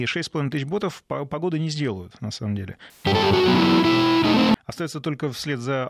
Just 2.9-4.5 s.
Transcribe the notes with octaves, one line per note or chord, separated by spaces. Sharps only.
G2 G4
A4
G4
F#4
F#3 B3
D#4
E4
B2 E4
A3 D#4
C4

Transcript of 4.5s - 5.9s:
Остается только вслед за